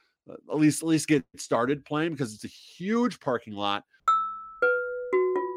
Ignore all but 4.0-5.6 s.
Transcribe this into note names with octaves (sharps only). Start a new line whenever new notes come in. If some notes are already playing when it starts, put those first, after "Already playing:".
E6
B4
F#4
F4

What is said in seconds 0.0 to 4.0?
at least at least get started playing because it's a huge parking lot,